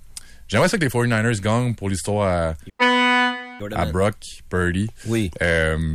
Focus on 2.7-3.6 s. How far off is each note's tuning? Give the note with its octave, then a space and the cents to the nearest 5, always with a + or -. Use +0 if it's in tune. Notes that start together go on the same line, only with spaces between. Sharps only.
B3 +5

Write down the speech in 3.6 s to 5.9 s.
à. Brock Purdy. Oui. Euh,